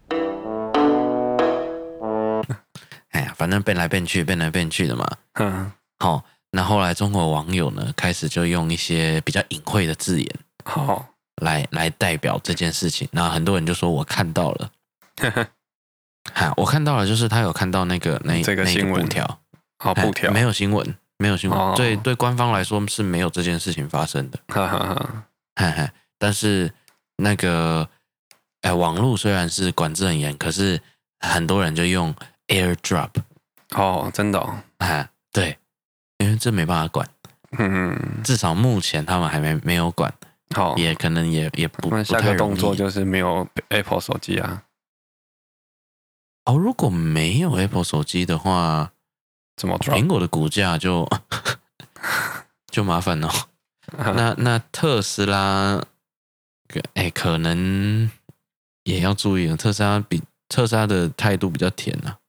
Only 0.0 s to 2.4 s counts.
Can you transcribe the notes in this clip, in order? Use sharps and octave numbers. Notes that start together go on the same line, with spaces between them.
G2 E3
A2
B2 D3
E3
A2